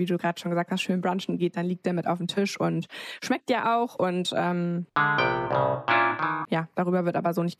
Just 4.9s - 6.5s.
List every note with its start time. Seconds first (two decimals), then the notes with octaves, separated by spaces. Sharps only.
4.96 D3 G#3
5.18 A#1 C3 B3 G5
5.51 C2 A2 C#3
5.88 A#2 C#4 D4 E4 F4
6.19 D#3 E3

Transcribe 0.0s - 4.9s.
du gerade schon gesagt hast, schön brunchen geht, dann liegt der mit auf dem Tisch und schmeckt ja auch und ähm,